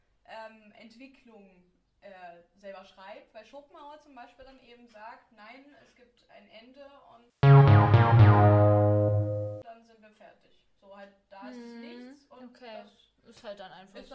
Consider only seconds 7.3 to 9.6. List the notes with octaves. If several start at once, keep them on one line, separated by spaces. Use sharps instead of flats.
C#3
G#2
A#2
G#2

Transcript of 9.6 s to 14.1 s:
dann sind wir fertig. So halt, da ist Mhm, nichts und okay. das Ist halt dann einfach ist so.